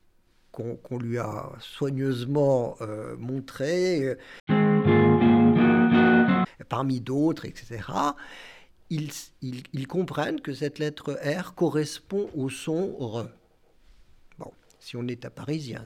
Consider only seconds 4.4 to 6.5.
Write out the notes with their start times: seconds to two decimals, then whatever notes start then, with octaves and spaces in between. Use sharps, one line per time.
4.49 D#3 G#3 C4
4.85 G#2 D#3 A#3 F4 G#4
5.20 G#2 D#3 A#3 F4 G#4
5.56 F3 A#3 D#4 F#4
5.91 F3 A#3 D#4 F#4
6.28 F#3 C4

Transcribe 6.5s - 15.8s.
parmi d'autres, etc., ils, comprennent que cette lettre R correspond au son R si on est à Parisien.